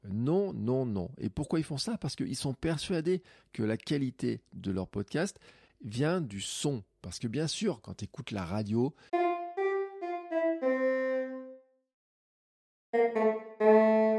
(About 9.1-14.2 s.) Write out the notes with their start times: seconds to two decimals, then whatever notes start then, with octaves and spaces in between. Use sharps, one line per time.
9.13 F4
9.57 G4
10.02 F4
10.31 E4
10.62 C4
12.93 A#3
13.15 A3
13.61 A3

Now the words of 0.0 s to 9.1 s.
Non, non, non. Et pourquoi ils font ça? Parce qu'ils sont persuadés que la qualité de leur podcast vient du son. Parce que bien sûr, quand tu écoutes la radio,